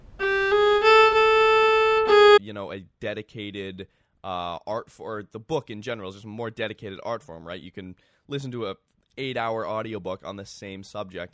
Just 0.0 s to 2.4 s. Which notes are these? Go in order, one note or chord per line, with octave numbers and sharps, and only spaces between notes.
G4
G#4
A4
A4
G#4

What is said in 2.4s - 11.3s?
you know a dedicated uh, art for the book in general is just a more dedicated art form, right? You can listen to a eight hour audiobook on the same subject